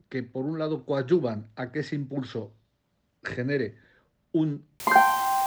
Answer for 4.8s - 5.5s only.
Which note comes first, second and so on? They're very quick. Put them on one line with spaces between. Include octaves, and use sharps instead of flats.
C6 G6 G5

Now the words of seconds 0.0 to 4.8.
que por un lado coadyuvan a que ese impulso genere un